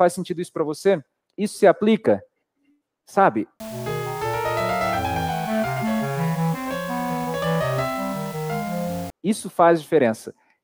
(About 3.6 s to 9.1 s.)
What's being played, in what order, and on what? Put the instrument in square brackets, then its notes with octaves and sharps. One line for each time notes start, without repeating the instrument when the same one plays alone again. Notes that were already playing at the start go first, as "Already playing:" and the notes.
Already playing: [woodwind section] A3
B2
[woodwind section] D#3 [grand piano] G#4
[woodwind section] D#3
[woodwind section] A#2 [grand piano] A4
[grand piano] A#4
[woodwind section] A#2 [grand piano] D#5
[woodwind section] F#3 [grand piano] E5
[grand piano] F5
[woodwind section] A2
[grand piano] E5
[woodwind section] F2 [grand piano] G5
[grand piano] G#5
[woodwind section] E3
[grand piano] G5
[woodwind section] A3 [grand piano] F#5
[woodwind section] A3
[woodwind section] C3 [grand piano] F5
[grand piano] F5
[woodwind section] A3
[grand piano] C#5
[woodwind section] C#3
E3
E3
C4
[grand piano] C5
[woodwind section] F3 [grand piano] C#5
[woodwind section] B3
E3
E3
[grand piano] C#5
[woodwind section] E3 [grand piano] D5
[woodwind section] C3 [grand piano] D#5
[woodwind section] C4 [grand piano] E5
[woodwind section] G3
D#3
D#3
[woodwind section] G#3 [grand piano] F5
[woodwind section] F3
F#2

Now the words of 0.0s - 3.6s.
Faz sentido isso para você? Isso se aplica? Sabe?